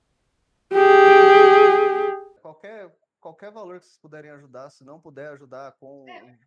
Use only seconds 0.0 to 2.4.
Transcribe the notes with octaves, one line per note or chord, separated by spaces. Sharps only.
G4 G#4